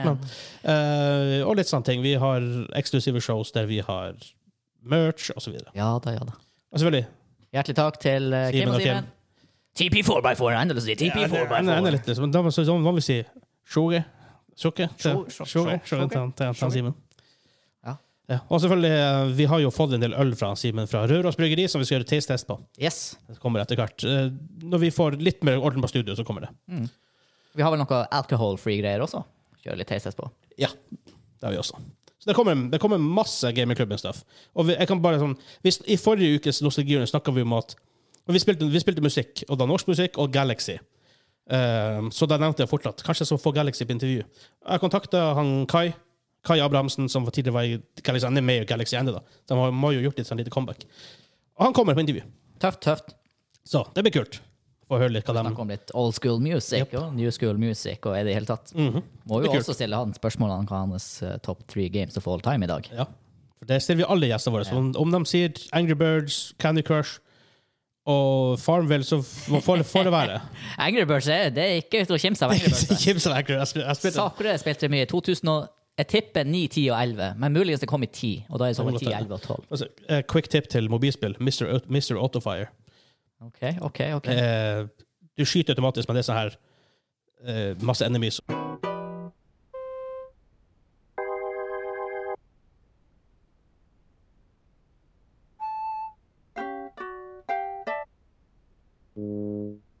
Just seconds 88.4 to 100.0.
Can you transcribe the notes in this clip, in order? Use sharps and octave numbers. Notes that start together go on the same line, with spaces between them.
B2 D#3 C4 C#4 F#4 B4
F3 G4 B4 D5 D#5
C5
G4 B4 D#5 G5 G#5 C6
A5
C#4 F4 G4 F5
F#4 D5
G4 F5 G5
D5 E5 A5
G#2